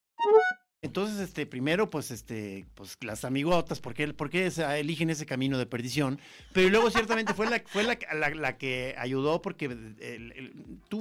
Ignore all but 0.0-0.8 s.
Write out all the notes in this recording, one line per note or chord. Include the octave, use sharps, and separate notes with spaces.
A#5
G#4
A4
F#5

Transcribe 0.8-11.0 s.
Entonces, este, primero, pues, este, pues, las amigotas, ¿por qué, por qué se- eligen ese camino de perdición? Pero luego, ciertamente, fue la, fue la, la- la que ayudó porque el- el- tú